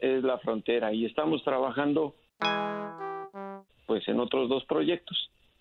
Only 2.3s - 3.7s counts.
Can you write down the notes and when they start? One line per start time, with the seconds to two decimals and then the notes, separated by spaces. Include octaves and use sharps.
2.42 E3 G#3 G#5
2.99 G4
3.34 G3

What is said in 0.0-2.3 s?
es la frontera. Y estamos trabajando